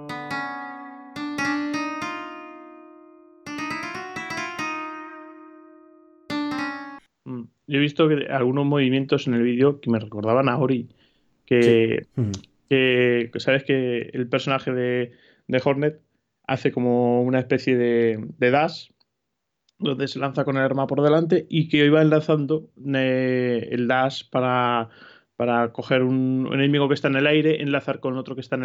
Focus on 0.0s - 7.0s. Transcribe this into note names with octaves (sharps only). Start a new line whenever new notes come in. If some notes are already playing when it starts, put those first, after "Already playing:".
Already playing: D3
B3
C#4
D4
C#4
D4
D#4
F4
D4
D#4
E4
F4
F#4
E4
E4
F4
D#4
D4
C4
C#4